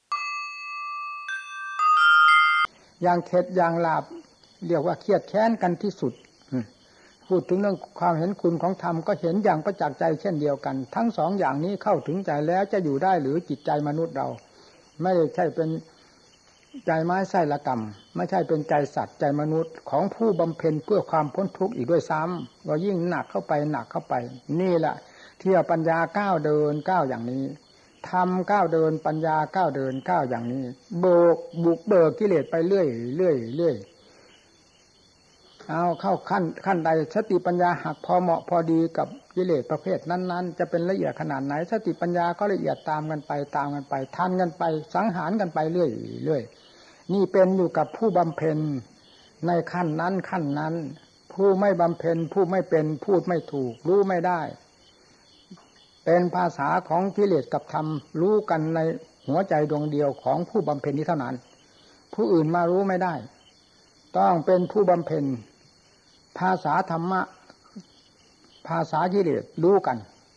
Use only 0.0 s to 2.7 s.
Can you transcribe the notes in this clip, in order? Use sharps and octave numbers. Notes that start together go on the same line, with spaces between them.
D6
G6
D#6
F6
C7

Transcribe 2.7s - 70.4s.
อย่างเท็ดอย่างลาบเรียกว่าเครียดแค้นกันที่สุดพูดถึงเรื่องความเห็นคุณของธรรมก็เห็นอย่างประจักษ์ใจเช่นเดียวกัน ทั้งสองอย่างนี้เข้าถึงใจแล้วจะอยู่ได้หรือจิตใจมนุษย์เราไม่ใช่เป็นใจไม้ไส้ละกรรมไม่ใช่เป็นใจสัตว์ใจมนุษย์ของผู้บำเพ็ญเพื่อความพ้นทุกข์อีกด้วยซ้ำก็ยิ่งหนักเข้าไปหนักเข้าไปนี่แหละที่ปัญญาก้าวเดินก้าวอย่างนี้ทำก้าวเดินปัญญาก้าวเดินก้าวอย่างนี้โบกบุกเบิกกิเลสไปเรื่อยเรื่อยเรื่อยเอาเข้าขั้นขั้นใดสติปัญญาหักพอเหมาะพอดีกับกิเลสประเภทนั้น ๆ จะเป็นละเอียดขนาดไหน สติปัญญาก็ละเอียดตามกันไปตามกันไปทันกันไปสังหารกันไปเรื่อยเรื่อยนี่เป็นอยู่กับผู้บำเพ็ญในขั้นนั้นขั้นนั้นผู้ไม่บำเพ็ญผู้ไม่เป็นพูดไม่ถูก รู้ไม่ได้เป็นภาษาของกิเลสกับธรรมรู้กันในหัวใจดวงเดียวของผู้บำเพ็ญนี้เท่านั้นผู้อื่นมารู้ไม่ได้ต้องเป็นผู้บำเพ็ญภาษาธรรมะภาษากิเลสรู้กัน